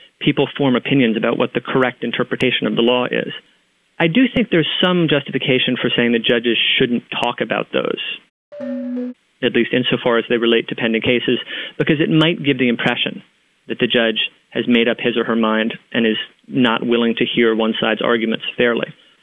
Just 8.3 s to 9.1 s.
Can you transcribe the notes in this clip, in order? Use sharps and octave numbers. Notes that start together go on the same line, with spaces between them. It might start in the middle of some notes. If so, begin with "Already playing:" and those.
D5
B3 C#5
B3
B4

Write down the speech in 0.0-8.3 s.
people form opinions about what the correct interpretation of the law is. I do think there's some justification for saying that judges shouldn't talk about those,